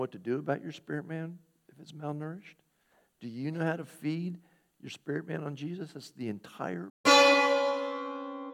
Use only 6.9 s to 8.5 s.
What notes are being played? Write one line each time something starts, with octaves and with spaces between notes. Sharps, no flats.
C4 C#4 B4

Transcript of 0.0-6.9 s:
what to do about your spirit man if it's malnourished? Do you know how to feed your spirit man on Jesus? That's the entire